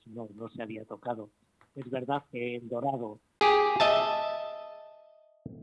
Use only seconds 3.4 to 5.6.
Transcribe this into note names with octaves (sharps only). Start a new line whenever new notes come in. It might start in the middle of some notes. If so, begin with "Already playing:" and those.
G4 G#4
D#5 E5 A5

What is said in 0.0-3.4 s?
no, no se había tocado. Es verdad que en dorado